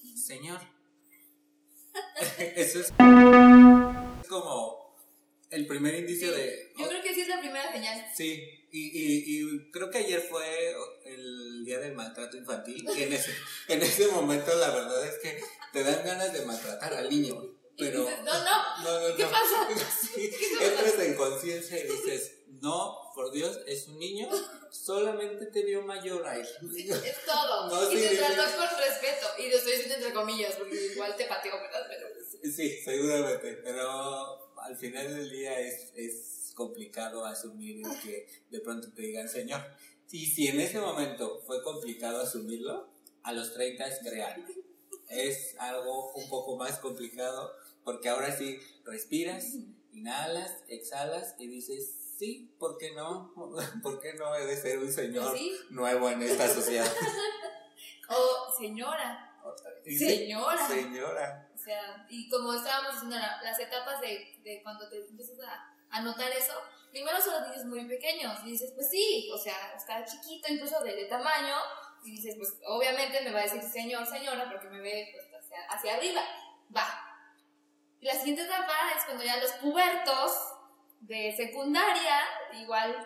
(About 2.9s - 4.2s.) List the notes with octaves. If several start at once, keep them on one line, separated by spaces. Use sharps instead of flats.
B3
B3
B3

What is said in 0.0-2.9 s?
Señor. Eso es